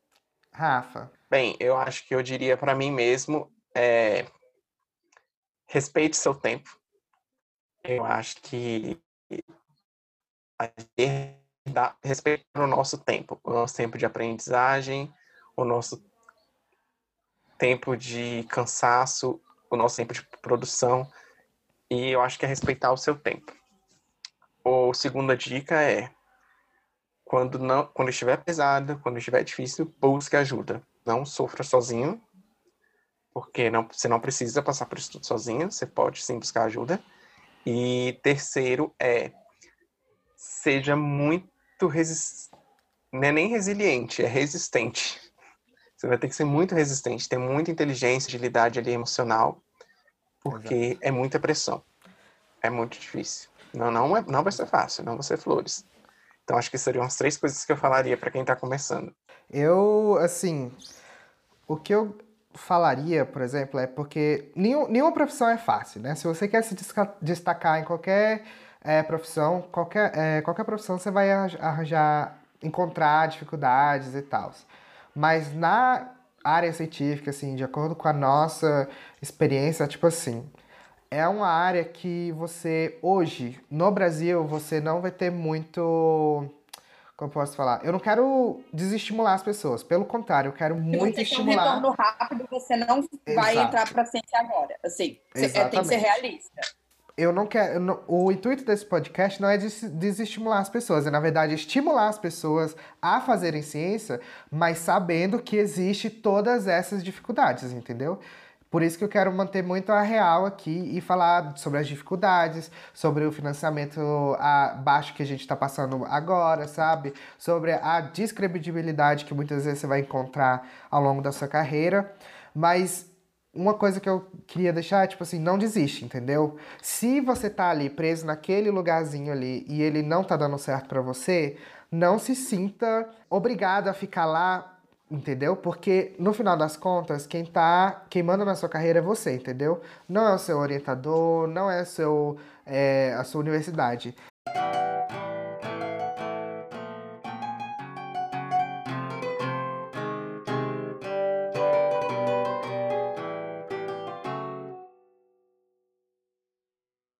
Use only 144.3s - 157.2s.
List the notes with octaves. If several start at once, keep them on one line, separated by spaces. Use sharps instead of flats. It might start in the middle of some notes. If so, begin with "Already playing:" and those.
F5
A2 E3 G3 F#5
F#5
A2 E3 G3
A2 E3 A3
F5
F#5
A2 E3 A3
A#2 F3 A3
A#2 F3 A3 G5
G#5
G#5
C#3 F#3
G5
F#5
C#3 F#3
F#5
G5
C3 F3 A3
A#4
B4
C3 F3 A3 C5
C3 D#3 G#3
C3 D#3 G#3
D3 G3
D3 G3 B4
A#4
B4
B4
B2 G3 A#4
B4
C5
B2 G3 A#4
G#4
A2 E3 G3
A2 E3 G3 G4
G4
F4
C#3 F#3 A3 F#4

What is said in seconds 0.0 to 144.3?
Rafa. Bem, eu acho que eu diria para mim mesmo é, respeite seu tempo. Eu acho que dá respeito o nosso tempo, o nosso tempo de aprendizagem, o nosso tempo de cansaço, o nosso tempo de produção, e eu acho que é respeitar o seu tempo. A segunda dica é quando não, quando estiver pesado, quando estiver difícil, busque ajuda. Não sofra sozinho, porque não, você não precisa passar por isso tudo sozinho, você pode sim buscar ajuda. E terceiro é seja muito resistente, não é nem resiliente, é resistente. Você vai ter que ser muito resistente, ter muita inteligência, agilidade ali emocional, porque Exato. é muita pressão. É muito difícil. Não, não, é, não vai ser fácil, não vai ser flores. Então acho que seriam as três coisas que eu falaria para quem está começando. Eu, assim, o que eu falaria, por exemplo, é porque nenhum, nenhuma profissão é fácil, né? Se você quer se destacar em qualquer é, profissão, qualquer, é, qualquer profissão você vai arranjar, encontrar dificuldades e tal. Mas na área científica, assim, de acordo com a nossa experiência, tipo assim, é uma área que você, hoje, no Brasil, você não vai ter muito. Como posso falar? Eu não quero desestimular as pessoas. Pelo contrário, eu quero muito você estimular. Se um retorno rápido, você não Exato. vai entrar para a ciência agora. Assim, você é, tem que ser realista. Eu não quero. Eu não, o intuito desse podcast não é desestimular as pessoas, é na verdade estimular as pessoas a fazerem ciência, mas sabendo que existe todas essas dificuldades, entendeu? Por isso que eu quero manter muito a real aqui e falar sobre as dificuldades, sobre o financiamento baixo que a gente está passando agora, sabe? Sobre a descredibilidade que muitas vezes você vai encontrar ao longo da sua carreira. Mas uma coisa que eu queria deixar é, tipo assim, não desiste, entendeu? Se você tá ali preso naquele lugarzinho ali e ele não tá dando certo para você, não se sinta obrigado a ficar lá Entendeu? Porque no final das contas, quem tá queimando na sua carreira é você, entendeu? Não é o seu orientador, não é, seu, é a sua universidade.